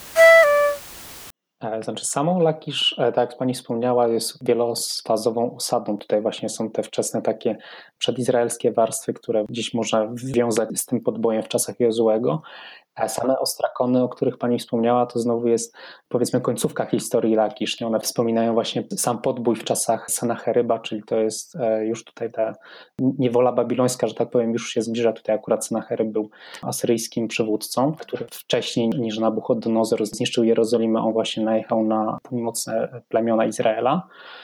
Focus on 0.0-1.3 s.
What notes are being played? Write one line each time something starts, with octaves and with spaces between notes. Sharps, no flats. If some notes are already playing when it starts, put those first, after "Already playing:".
E5
D5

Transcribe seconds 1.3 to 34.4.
E, znaczy, samą Lakisz, e, tak jak Pani wspomniała, jest wielofazową osadą. Tutaj właśnie są te wczesne takie przedizraelskie warstwy, które gdzieś można wiązać z tym podbojem w czasach Jozłego. Same ostrakony, o których Pani wspomniała, to znowu jest powiedzmy końcówka historii Lakisz. One wspominają właśnie sam podbój w czasach Senacheryba, czyli to jest e, już tutaj ta niewola babilońska, że tak powiem, już się zbliża. Tutaj akurat Senacheryb był asyryjskim przywódcą, który wcześniej niż Nabuchodonozor zniszczył Jerozolimę, on właśnie najechał na północne plemiona Izraela.